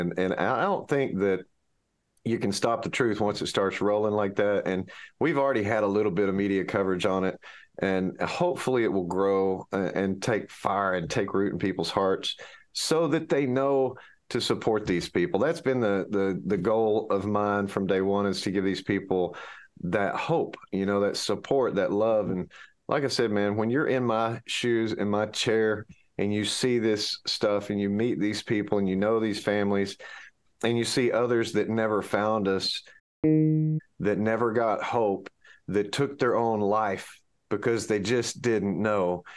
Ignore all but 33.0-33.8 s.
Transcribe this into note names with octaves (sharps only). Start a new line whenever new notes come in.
D#3